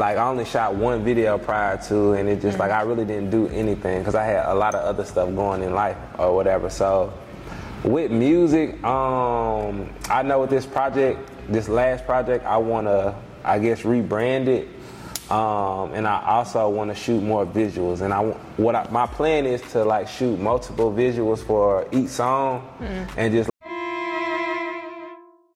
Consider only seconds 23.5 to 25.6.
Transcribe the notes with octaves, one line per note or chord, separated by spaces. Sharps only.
E4 F4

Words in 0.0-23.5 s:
like I only shot one video prior to and it just like I really didn't do anything because I had a lot of other stuff going in life or whatever. So with music, um, I know with this project, this last project, I wanna I guess rebrand it. Um, and I also want to shoot more visuals. And I what I, my plan is to like shoot multiple visuals for each song, and just